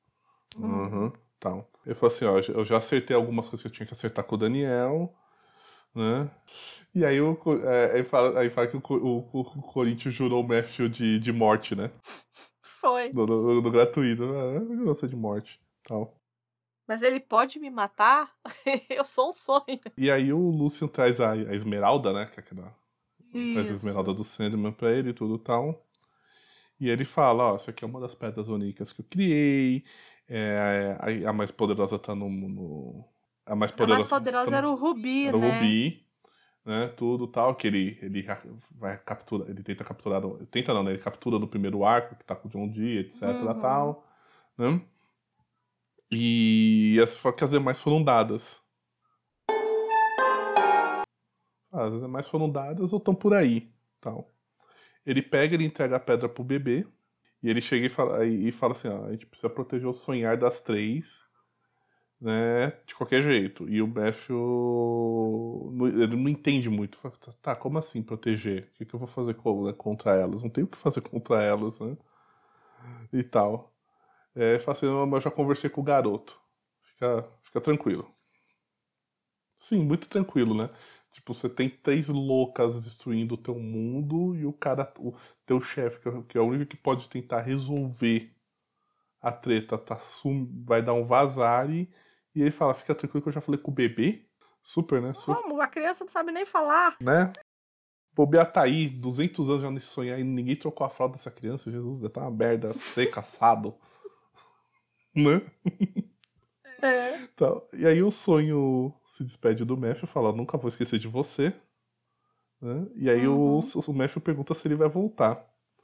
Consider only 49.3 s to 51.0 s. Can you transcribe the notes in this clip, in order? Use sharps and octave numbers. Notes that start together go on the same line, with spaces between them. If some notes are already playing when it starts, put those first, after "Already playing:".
A4
A5
A3 G#4 C5
G3 D#4 F#4 A#4 G#5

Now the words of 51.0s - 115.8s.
As demais foram dadas ou estão por aí. Tal. Ele pega, ele entrega a pedra pro bebê. E ele chega e fala, e fala assim: ó, a gente precisa proteger o sonhar das três né, de qualquer jeito. E o Matthew, ele não entende muito. Tá, como assim proteger? O que, que eu vou fazer né, contra elas? Não tenho o que fazer contra elas, né? E tal. É, fala assim, mas eu já conversei com o garoto. Fica, fica tranquilo. Sim, muito tranquilo, né? Tipo, você tem três loucas destruindo o teu mundo e o cara, o teu chefe, que é o único que pode tentar resolver a treta, tá, sum, vai dar um vazar e e ele fala, fica tranquilo que eu já falei com o bebê. Super, né? Super. Como? A criança não sabe nem falar. Né? Bobear tá aí, 200 anos já nesse sonhar e ninguém trocou a fralda dessa criança. Jesus, já tá uma merda, seca, assado. né? É. Então, e aí o sonho se despede do Matthew e fala, nunca vou esquecer de você. Né? E aí uhum. o, o Matthew pergunta se ele vai voltar.